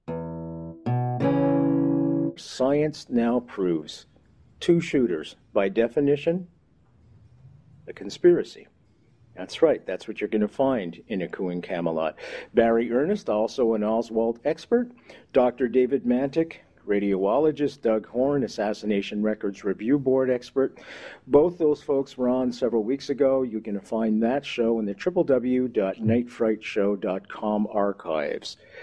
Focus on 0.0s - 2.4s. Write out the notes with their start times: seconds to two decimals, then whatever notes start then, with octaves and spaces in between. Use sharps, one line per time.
0.08 E2
0.86 B2
1.20 C#3 E3 C#4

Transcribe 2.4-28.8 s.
Science now proves two shooters, by definition, a conspiracy. That's right, that's what you're going to find in A Coup in Camelot. Barry Ernest, also an Oswald expert. Dr. David Mantik, radiologist. Doug Horne, Assassination Records Review Board expert. Both those folks were on several weeks ago. You can find that show in the www.nightfrightshow.com archives.